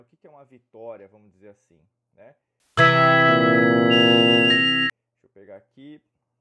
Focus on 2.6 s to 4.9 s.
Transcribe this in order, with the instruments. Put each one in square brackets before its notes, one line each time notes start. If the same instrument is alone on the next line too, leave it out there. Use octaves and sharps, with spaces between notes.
[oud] C3 E3 [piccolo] E5 [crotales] E6 G#6 B6
[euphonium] A#2
[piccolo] F7
[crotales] A#6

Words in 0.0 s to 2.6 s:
O que é uma vitória, vamos dizer assim, né?